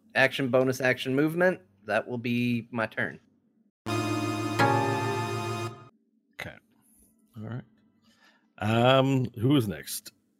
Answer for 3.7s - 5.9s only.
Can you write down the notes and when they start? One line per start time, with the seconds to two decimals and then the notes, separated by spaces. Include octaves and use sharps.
3.86 A2 D4 D#4 F4 D#6
4.59 A#2 C#3 C#4 G4 A5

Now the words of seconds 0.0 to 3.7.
action bonus action movement. That will be my turn.